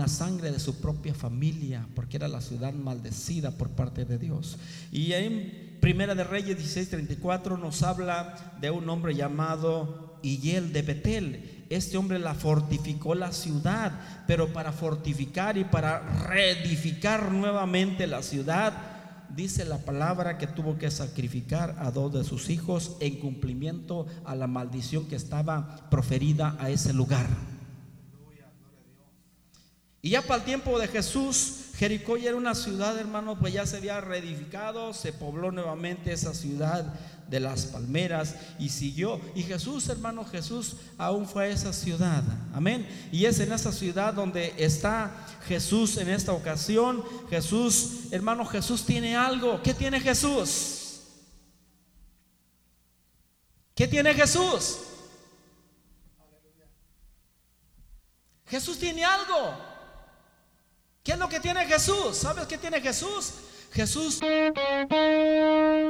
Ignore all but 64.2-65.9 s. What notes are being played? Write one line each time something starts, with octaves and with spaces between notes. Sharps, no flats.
D#4
C#4
D#4